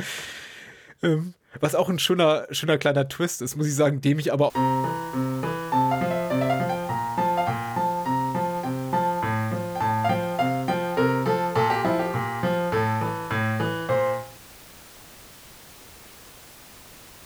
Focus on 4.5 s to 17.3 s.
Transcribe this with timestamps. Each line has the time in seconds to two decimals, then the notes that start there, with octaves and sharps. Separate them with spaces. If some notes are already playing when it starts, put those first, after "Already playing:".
4.55 C3 A#5
4.84 E3
5.13 C3
5.43 E3
5.72 C3 A5
5.91 F5
6.01 F3
6.11 E5
6.30 C3 D5
6.41 E5
6.50 F5
6.60 F3
6.69 G5
6.89 A#2 A#5
7.17 F3 A5
7.37 F5
7.47 A#2 G5
7.76 F3 A5
8.05 C3 A#5
8.35 F3 A5
8.63 C3 G5
8.93 F3 A5
9.22 A2
9.52 F3
9.75 G5
9.80 A2 A5
10.04 F5
10.09 F3 G5
10.39 C3 F5
10.68 F3 G5
10.97 C3 A#4
11.26 F3 A4
11.55 A#2 A4
11.70 G4
11.84 F3 E4
11.99 G4
12.14 A#2
12.43 F3
12.72 A2 A4
13.01 E3
13.31 A2
13.60 E3
13.89 A#2 C5